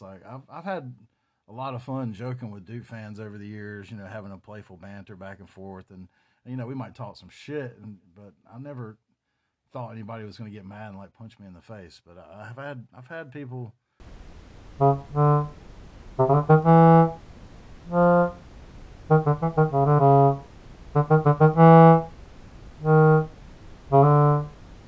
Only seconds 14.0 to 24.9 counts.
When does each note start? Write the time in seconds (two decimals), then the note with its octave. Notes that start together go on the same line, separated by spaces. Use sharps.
14.80 C#3
15.12 D3
16.19 C3
16.29 C#3
16.34 D3
16.49 D#3
16.65 E3
17.87 F3
19.10 D#3
19.26 D3
19.42 E3
19.57 D#3
19.72 C#3
19.86 D3
19.99 C#3
20.95 D3
21.10 D#3
21.25 D3
21.40 D#3
21.56 E3
22.79 D#3
23.92 C#3
24.03 D3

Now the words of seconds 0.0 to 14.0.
Like, I've I've had a lot of fun joking with Duke fans over the years. You know, having a playful banter back and forth, and, and you know, we might talk some shit, and but I never thought anybody was going to get mad and like punch me in the face. But I've had I've had people